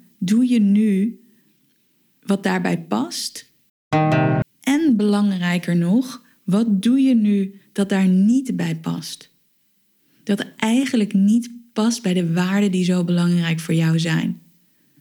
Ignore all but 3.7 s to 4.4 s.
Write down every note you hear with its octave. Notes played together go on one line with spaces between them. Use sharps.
A#2 D#3 G3 A#3 D#4
C3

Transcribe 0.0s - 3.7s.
doe je nu wat daarbij past?